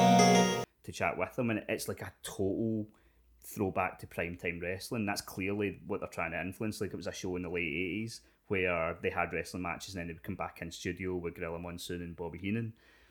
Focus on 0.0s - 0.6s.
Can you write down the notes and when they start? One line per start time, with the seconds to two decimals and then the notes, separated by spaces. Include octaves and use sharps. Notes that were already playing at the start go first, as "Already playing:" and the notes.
Already playing: B2 F#3 A#3
0.19 G#4
0.35 A#4